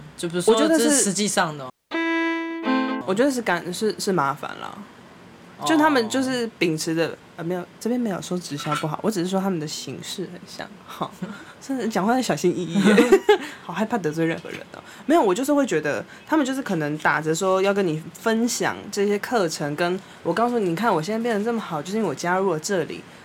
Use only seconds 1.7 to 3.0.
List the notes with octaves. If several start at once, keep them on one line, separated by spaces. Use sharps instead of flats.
E4
A3 C4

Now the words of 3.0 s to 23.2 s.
我觉得是感是是麻烦了。就他们就是秉持的，呃，没有这边没有说直销不好，我只是说他们的形式很像，好，真的讲话要小心翼翼，好害怕得罪任何人哦。没有，我就是会觉得他们就是可能打着说要跟你分享这些课程，跟我告诉你，你看我现在变得这么好，就是因为我加入了这里。